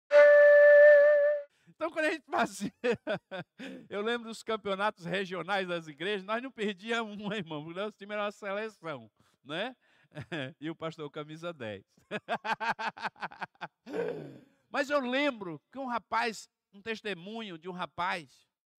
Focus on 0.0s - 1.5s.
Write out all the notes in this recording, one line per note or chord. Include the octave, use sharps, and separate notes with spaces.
D5